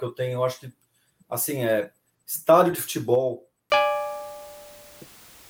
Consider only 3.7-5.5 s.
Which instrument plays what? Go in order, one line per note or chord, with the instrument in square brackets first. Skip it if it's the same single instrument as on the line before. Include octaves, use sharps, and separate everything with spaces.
[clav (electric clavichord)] D5 G#5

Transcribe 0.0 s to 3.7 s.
eu tenho, eu acho que, assim, é estádio de futebol,